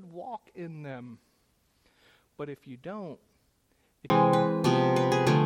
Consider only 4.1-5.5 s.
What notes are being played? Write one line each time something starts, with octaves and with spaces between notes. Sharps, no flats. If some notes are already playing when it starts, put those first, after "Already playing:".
Already playing: C3 E3 G#3 C4
B4
C3 F3 B3
B4
G#4
D3 F3 A3 G#4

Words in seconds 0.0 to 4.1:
walk in them. But if you don't, it